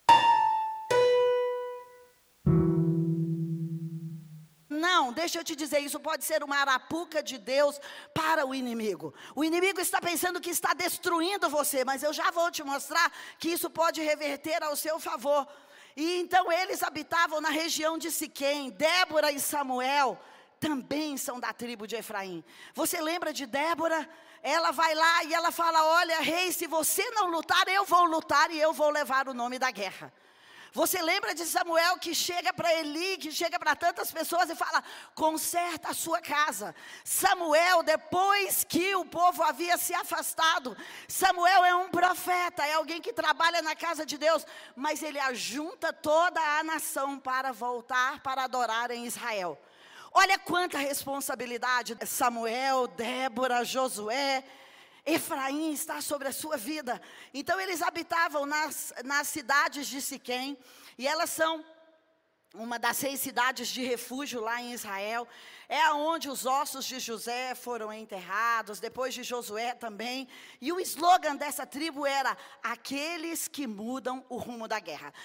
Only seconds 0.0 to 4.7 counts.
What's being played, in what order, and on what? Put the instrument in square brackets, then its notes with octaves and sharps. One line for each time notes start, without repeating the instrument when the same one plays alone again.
[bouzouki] A5 [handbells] A#5
[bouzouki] B4
[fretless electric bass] D#3 E3 F#3